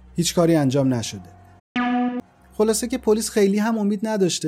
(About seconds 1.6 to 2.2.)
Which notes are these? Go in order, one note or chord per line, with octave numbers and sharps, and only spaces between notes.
B3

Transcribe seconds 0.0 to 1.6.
هیچ کاری انجام نشده.